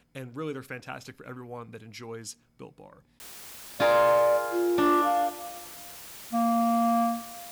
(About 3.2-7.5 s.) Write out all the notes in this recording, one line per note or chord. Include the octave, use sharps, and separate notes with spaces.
F4 G#4 A#4 D5
F4
D4
F5
A#3